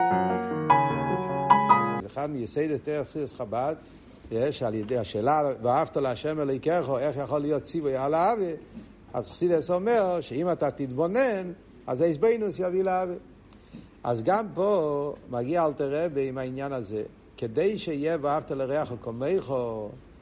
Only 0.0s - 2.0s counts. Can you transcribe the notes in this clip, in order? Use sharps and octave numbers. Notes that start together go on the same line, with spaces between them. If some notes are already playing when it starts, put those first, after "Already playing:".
Already playing: F3 F#5 A#5
F#2
A#3
D#3
C#3 G#5 B5
D#2
F#3
C#3
G#3 G#5 B5
A#2 B5 D#6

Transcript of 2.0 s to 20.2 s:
זה אחד מייסיידס דרך סידס חב"ד, יש על ידי השאלה, ואהבת להשם אלוהיכך, איך יכול להיות ציווי על האבי, אז חסידס אומר שאם אתה תתבונן, אז האיזבנוס יביא לאבי. אז גם פה מגיע אלתר רבי עם העניין הזה, כדי שיהיה ואהבת לריח וקומייכו,